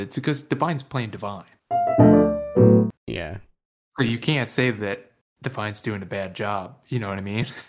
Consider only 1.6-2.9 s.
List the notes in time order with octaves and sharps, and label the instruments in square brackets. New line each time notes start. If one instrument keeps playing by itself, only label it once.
[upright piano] F5
E5
D2 D3 F3 A3 D#5
D5
A2 F#3 B3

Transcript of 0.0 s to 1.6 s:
It's because Divine's playing Divine.